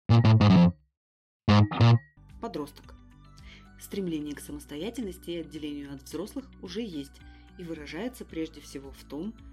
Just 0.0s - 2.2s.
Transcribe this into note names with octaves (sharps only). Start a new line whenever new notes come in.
A#2
A2
G#2
F#2
F2
G#2
A#2